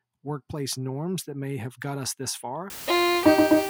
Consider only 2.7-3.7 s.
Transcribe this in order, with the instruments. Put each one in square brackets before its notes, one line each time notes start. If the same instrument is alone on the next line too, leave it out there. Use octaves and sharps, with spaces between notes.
[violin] F4
[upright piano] D#4 [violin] G4
[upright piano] D#4
D#4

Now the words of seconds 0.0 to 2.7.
workplace norms that may have got us this far.